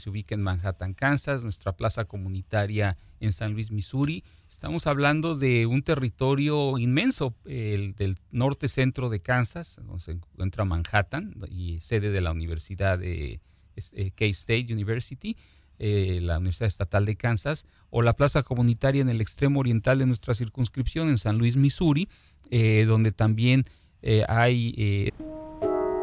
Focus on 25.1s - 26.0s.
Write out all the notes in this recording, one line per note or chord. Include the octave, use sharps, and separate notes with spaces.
D#4
D#4 F#4 G#4 E5